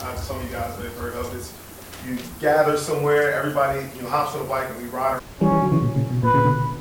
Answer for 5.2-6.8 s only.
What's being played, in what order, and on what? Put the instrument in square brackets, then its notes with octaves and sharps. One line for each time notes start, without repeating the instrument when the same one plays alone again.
[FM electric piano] E3 G3 [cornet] C#4
[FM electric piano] E3 G3
D3 F#3
C#3 E3
A#2 C#3
A#2 C#3
B2
[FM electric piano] A#2 [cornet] B4
[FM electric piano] A#2 C#3
B2 D3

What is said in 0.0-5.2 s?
uh, some of you guys may have heard of this. You gather somewhere, everybody you know hops on a bike, and we ride